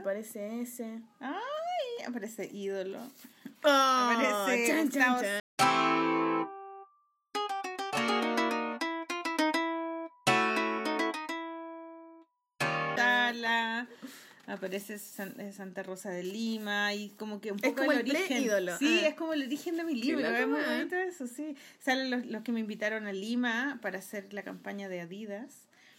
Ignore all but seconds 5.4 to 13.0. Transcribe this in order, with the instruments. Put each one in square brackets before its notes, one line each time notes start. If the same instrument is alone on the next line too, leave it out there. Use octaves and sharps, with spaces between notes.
[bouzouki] E3 A3 C4 E4 [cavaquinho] G4
[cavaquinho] G#4
G4
F#4
G4
[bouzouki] A#3 D4 F#4 [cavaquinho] A4
[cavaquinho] G#4
D#4
E4
D#4
E4
F4
E4
D#4
E4
[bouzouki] A3 C#4 F#4 [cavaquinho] E4
[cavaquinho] E4
D#4
E4
D#4
E4
[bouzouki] D#3 G3 A#3 C#4 [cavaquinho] F4